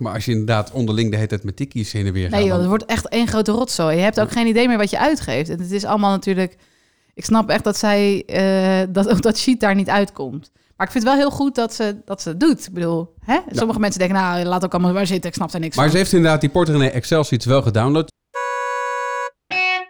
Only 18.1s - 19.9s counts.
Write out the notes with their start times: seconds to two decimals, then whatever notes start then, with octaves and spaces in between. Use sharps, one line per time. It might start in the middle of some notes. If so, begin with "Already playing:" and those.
18.35 B4 C#5
19.52 F#4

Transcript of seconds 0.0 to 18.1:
Maar als je inderdaad onderling de hele tijd met Tiki's heen en weer gaat... Nee joh, dan- het wordt echt één grote rotzooi. Je hebt ook geen idee meer wat je uitgeeft. En het is allemaal natuurlijk... Ik snap echt dat zij... eh, dat ook dat sheet daar niet uitkomt. Maar ik vind het wel heel goed dat ze, dat ze het doet. Ik bedoel, hè? sommige mensen denken... Nou, laat ook allemaal maar zitten. Ik snap er niks Maar van. ze heeft inderdaad die Porter en Excel sheets wel gedownload.